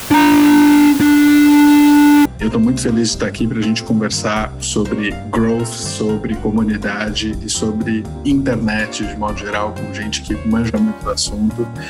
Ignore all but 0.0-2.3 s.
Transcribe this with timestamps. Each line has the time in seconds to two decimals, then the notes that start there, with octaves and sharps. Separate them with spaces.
0.11 D4 A#5
1.01 D4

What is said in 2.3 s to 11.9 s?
Eu estou muito feliz de estar aqui para a gente conversar sobre growth, sobre comunidade e sobre internet de modo geral, com gente que manja muito do assunto.